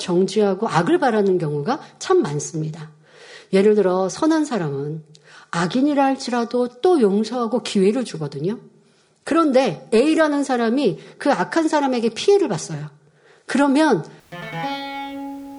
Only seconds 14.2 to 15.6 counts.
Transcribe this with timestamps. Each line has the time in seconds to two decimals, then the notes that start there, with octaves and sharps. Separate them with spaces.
14.32 F3
14.42 A3
14.52 E3
14.63 C#4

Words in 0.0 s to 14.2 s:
정지하고 악을 바라는 경우가 참 많습니다. 예를 들어 선한 사람은 악인이라 할지라도 또 용서하고 기회를 주거든요. 그런데 A라는 사람이 그 악한 사람에게 피해를 봤어요. 그러면